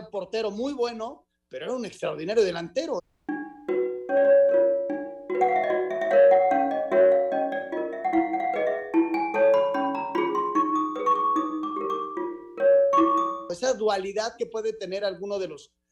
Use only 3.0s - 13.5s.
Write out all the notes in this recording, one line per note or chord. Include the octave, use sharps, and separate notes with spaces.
D4
F#4 B4
C#4 C#5
D5
C#5
F4 A#4 C#5
D4
F#4
B4
F#5
F5
E5
D#5
F#4 D5
E5
E5
A#4 C#5 F5
F#5
C#4 F5
D#5
F#4 A#4 C#5 E5
F5
C#4 D#5
D5
F4 A#4 D#5
E5
F#5
E4 F5
F#5
F5
G#4 B4 D#5
E5
E4 A5
G#5
A4 C#5 A5
B5
C#4 B5
A#5
F4 G#4 B5
C6
D#4 C#6
D#6
G#4 B4 D#6
C#6
D6
D#4 D#6
D6
G4 A#4
D6
F4
A#4 C#5
C#6
E4 D6
D#6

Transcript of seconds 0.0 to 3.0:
un portero muy bueno, pero era un extraordinario delantero.